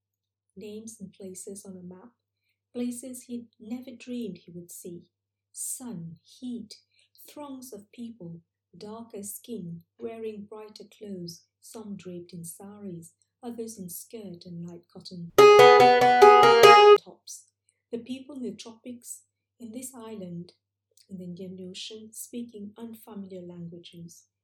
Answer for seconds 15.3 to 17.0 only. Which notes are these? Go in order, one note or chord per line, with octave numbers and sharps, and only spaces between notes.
G#4
B3
B3
B3
G#4
A#3
G#4